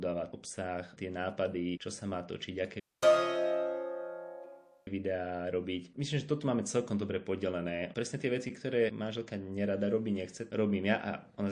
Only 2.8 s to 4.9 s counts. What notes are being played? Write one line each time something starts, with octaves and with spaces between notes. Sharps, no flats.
F3 C#4 D#5 E5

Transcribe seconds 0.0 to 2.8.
dáva obsah, tie nápady, čo sa má točiť, aké